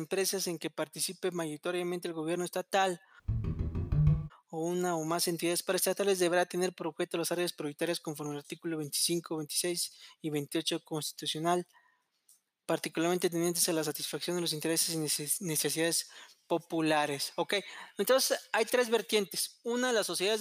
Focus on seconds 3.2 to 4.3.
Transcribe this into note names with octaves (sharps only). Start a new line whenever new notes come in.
A2
E2
E2
F2
D3
E3